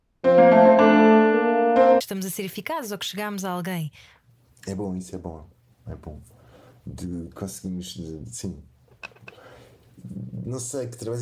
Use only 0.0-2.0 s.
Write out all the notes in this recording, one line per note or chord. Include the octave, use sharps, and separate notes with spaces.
F3 C4
A#3
A3
C4
A3 D4
A#3
C4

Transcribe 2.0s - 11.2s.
estamos a ser eficazes ou que chegamos a alguém. É bom, isso é bom. É bom. De conseguimos, de- sim. Não sei que trabalho